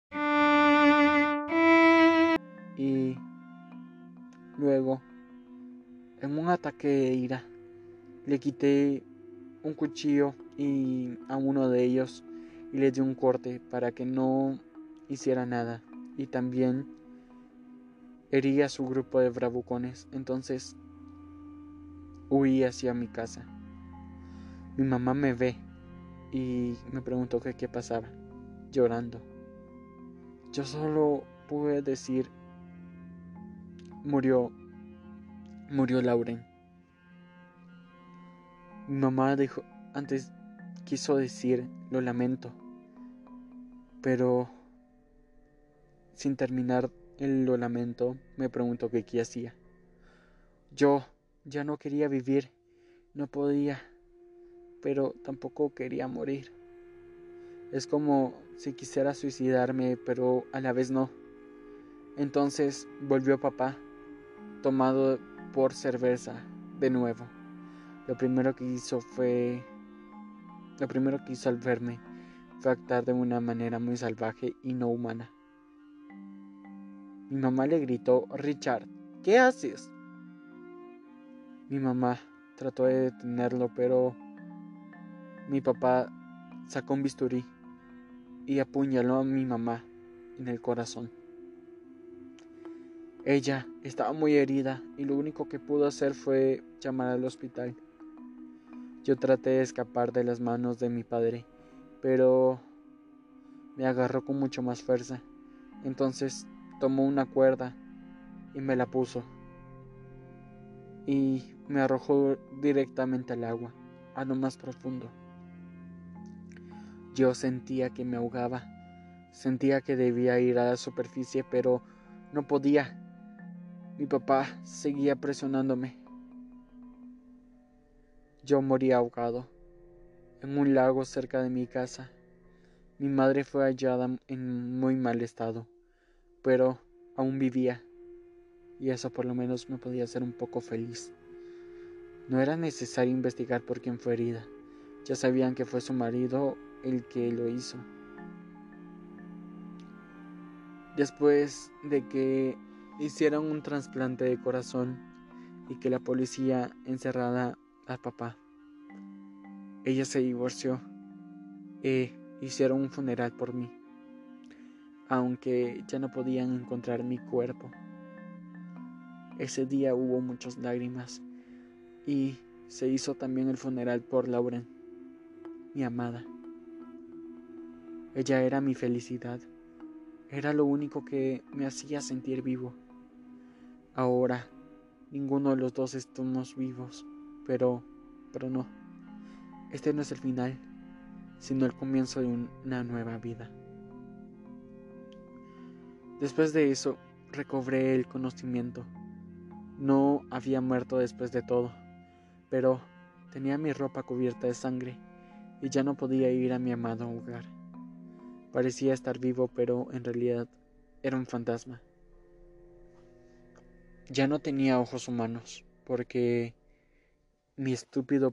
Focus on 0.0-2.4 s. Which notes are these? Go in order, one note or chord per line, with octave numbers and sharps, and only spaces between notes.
D4
E4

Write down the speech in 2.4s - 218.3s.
y luego, en un ataque de ira, le quité un cuchillo y a uno de ellos y le di un corte para que no hiciera nada y también herí a su grupo de bravucones. Entonces huí hacia mi casa. Mi mamá me ve y me preguntó qué pasaba, llorando. Yo solo pude decir, murió, murió Lauren. Mi mamá dijo, antes quiso decir, lo lamento, pero sin terminar el lo lamento, me preguntó qué hacía. Yo ya no quería vivir, no podía pero tampoco quería morir. Es como si quisiera suicidarme, pero a la vez no. Entonces volvió papá, tomado por cerveza, de nuevo. Lo primero que hizo fue... Lo primero que hizo al verme fue actuar de una manera muy salvaje y no humana. Mi mamá le gritó, Richard, ¿qué haces? Mi mamá trató de detenerlo, pero mi papá sacó un bisturí y apuñaló a mi mamá en el corazón. Ella estaba muy herida y lo único que pudo hacer fue llamar al hospital. Yo traté de escapar de las manos de mi padre, pero me agarró con mucho más fuerza. Entonces tomó una cuerda y me la puso y me arrojó directamente al agua, a lo más profundo. Yo sentía que me ahogaba, sentía que debía ir a la superficie, pero no podía. Mi papá seguía presionándome. Yo morí ahogado en un lago cerca de mi casa. Mi madre fue hallada en muy mal estado, pero aún vivía, y eso por lo menos me podía hacer un poco feliz. No era necesario investigar por quién fue herida, ya sabían que fue su marido el que lo hizo. Después de que hicieron un trasplante de corazón y que la policía encerrada al papá, ella se divorció e hicieron un funeral por mí, aunque ya no podían encontrar mi cuerpo. Ese día hubo muchas lágrimas y se hizo también el funeral por Lauren, mi amada. Ella era mi felicidad, era lo único que me hacía sentir vivo. Ahora, ninguno de los dos estamos vivos, pero, pero no, este no es el final, sino el comienzo de una nueva vida. Después de eso, recobré el conocimiento. No había muerto después de todo, pero tenía mi ropa cubierta de sangre y ya no podía ir a mi amado hogar. Parecía estar vivo, pero en realidad era un fantasma. Ya no tenía ojos humanos, porque mi estúpido